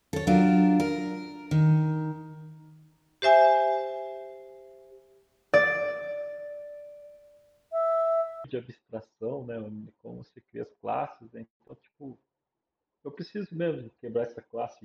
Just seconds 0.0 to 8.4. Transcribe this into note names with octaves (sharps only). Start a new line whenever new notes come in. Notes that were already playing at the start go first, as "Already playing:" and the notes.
A4 C#5
F#3 D4 F4 A#4
A#4
D#3
G4 C5 E5 G#5
D5
E5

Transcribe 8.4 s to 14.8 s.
de abstração, né, como você cria as classes, né, então, tipo, eu preciso mesmo quebrar essa classe